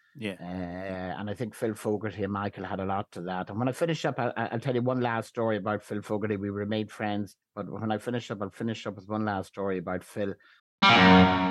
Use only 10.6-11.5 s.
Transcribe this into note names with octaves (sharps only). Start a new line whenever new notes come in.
G3
A#2
F#2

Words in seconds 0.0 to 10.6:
Yeah. Uh, and I think Phil Fogarty and Michael had a lot to that. And when I finish up, I'll, I'll, tell you one last story about Phil Fogarty. We remained friends. But when I finish up, I'll finish up with one last story about Phil.